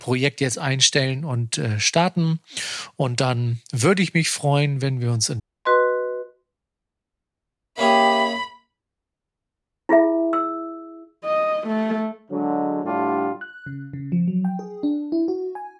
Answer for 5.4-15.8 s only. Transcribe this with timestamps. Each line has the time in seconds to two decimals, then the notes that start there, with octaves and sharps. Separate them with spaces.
5.65 F#4 B4 D#5 C6
7.78 A#3 C#4 G4 G#4 E5 B5
9.89 E4 F4 G#4 E5
10.33 E6
11.24 D#5
11.67 A3
12.31 D3 F#3 G#3
12.84 A2 D3 G3 D4 F4 G4
13.41 F#6
13.66 C#3
13.93 C#3
14.12 F3
14.28 F#3
14.45 G5
14.59 G#4
14.83 D4
15.12 E4
15.28 F#4
15.55 G#5